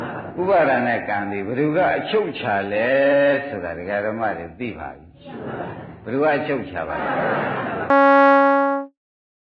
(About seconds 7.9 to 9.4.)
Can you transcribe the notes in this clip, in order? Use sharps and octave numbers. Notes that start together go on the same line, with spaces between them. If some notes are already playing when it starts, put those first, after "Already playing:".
Already playing: C#4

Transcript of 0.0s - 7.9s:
ဥပါဒံနဲ့ကံဒီဘယ်သူကအချုပ်ချလဲဆိုတာဒကာဓမ္မတွေသိပါပြီဘယ်သူကအချုပ်ချပါလဲ